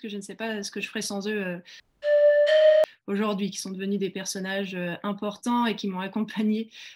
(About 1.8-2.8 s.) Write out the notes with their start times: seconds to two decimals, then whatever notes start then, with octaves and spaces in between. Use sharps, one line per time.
2.03 D5
2.47 D#5